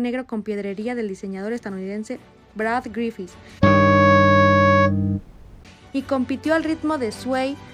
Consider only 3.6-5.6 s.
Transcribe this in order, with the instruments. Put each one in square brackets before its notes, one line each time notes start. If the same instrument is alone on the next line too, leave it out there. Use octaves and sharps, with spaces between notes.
[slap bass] G2 D#3 [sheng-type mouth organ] C#5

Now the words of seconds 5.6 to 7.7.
y compitió al ritmo de Sway